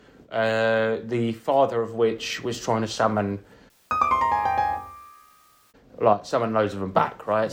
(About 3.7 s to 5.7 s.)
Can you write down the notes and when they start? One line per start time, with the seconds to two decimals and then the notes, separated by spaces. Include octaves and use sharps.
3.91 D#6
4.01 D6
4.11 C6
4.21 A#5
4.32 G#5
4.45 G5
4.58 G#5